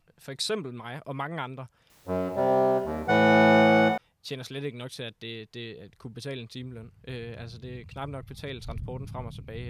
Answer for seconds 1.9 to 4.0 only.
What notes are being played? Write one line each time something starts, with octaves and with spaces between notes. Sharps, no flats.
F#2
C3 G3
D#2
A2 E3 F#5